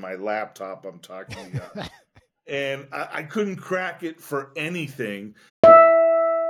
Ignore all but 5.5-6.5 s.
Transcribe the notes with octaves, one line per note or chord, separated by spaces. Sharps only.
E5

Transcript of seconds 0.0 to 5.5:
my laptop. I'm talking about. and I, I couldn't crack it for anything.